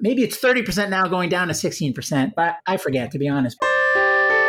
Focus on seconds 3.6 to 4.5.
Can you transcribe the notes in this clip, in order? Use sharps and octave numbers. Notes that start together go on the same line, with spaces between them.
C5 D5
G4
A4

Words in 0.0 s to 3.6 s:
Maybe it's 30% now going down to 16%, but I forget to be honest.